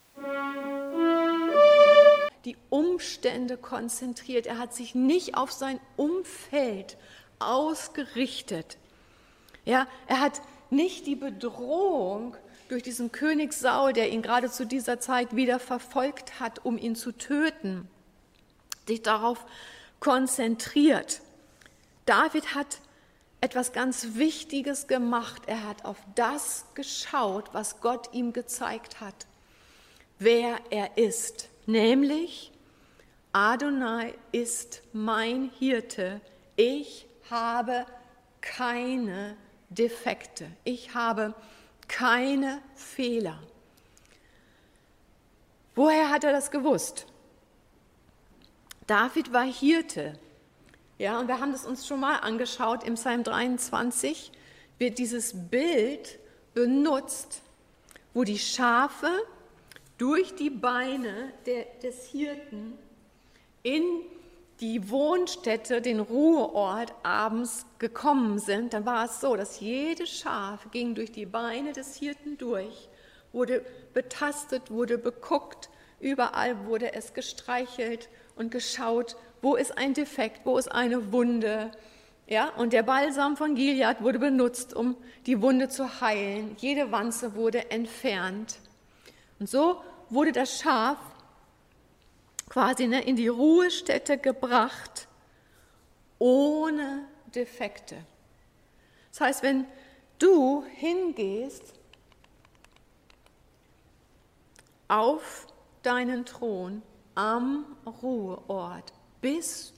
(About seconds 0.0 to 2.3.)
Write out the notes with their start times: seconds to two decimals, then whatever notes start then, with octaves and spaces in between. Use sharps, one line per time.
0.21 C#4
0.93 E4
1.55 D5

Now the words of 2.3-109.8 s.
die Umstände konzentriert. Er hat sich nicht auf sein Umfeld ausgerichtet. Ja, er hat nicht die Bedrohung durch diesen König Saul, der ihn gerade zu dieser Zeit wieder verfolgt hat, um ihn zu töten, sich darauf konzentriert. David hat etwas ganz Wichtiges gemacht. Er hat auf das geschaut, was Gott ihm gezeigt hat, wer er ist, nämlich Adonai ist mein Hirte. Ich habe keine Defekte. Ich habe keine Fehler. Woher hat er das gewusst? David war Hirte. Ja, und wir haben das uns schon mal angeschaut. Im Psalm 23 wird dieses Bild benutzt, wo die Schafe durch die Beine der, des Hirten in die Wohnstätte, den Ruheort abends gekommen sind, dann war es so, dass jedes Schaf ging durch die Beine des Hirten durch, wurde betastet, wurde beguckt, überall wurde es gestreichelt und geschaut, wo ist ein Defekt, wo ist eine Wunde. Ja, und der Balsam von Gilead wurde benutzt, um die Wunde zu heilen. Jede Wanze wurde entfernt. Und so wurde das Schaf quasi ne, in die Ruhestätte gebracht, ohne Defekte. Das heißt, wenn du hingehst auf deinen Thron am Ruheort, bist